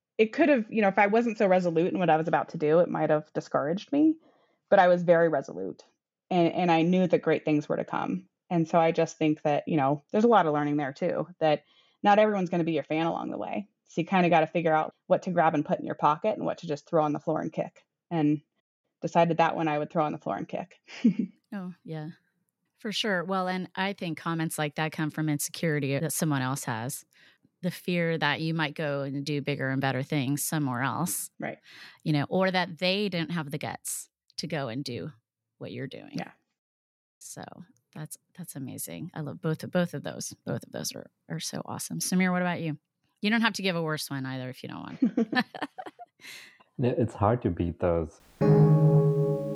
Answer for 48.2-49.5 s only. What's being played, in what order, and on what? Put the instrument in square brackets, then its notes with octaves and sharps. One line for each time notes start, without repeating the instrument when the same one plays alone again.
[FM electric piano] D3 D#3 G#3 G#4 C#5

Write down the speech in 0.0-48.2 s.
it could have, you know, if I wasn't so resolute in what I was about to do, it might have discouraged me. But I was very resolute and, and I knew that great things were to come. And so I just think that, you know, there's a lot of learning there too, that not everyone's going to be your fan along the way. So you kind of got to figure out what to grab and put in your pocket and what to just throw on the floor and kick. And decided that one I would throw on the floor and kick. oh, yeah. For sure. Well, and I think comments like that come from insecurity that someone else has. The fear that you might go and do bigger and better things somewhere else. Right. You know, or that they don't have the guts to go and do what you're doing. Yeah. So that's that's amazing. I love both of both of those. Both of those are are so awesome. Sameer, what about you? You don't have to give a worse one either if you don't want. it's hard to beat those.